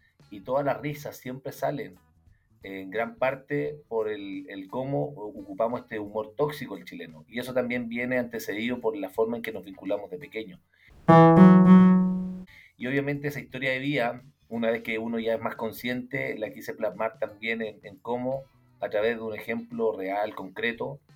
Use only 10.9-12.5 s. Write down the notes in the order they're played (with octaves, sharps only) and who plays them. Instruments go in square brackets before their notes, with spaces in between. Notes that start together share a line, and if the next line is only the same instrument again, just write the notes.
[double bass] E3
F#3
F#3